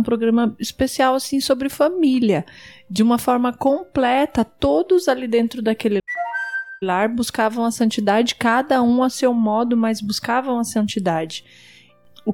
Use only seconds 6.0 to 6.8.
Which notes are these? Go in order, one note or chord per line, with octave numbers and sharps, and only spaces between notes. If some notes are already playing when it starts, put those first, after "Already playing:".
B6
F5
A#5
G6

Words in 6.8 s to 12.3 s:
lar buscavam a santidade, cada um a seu modo, mas buscavam a santidade. O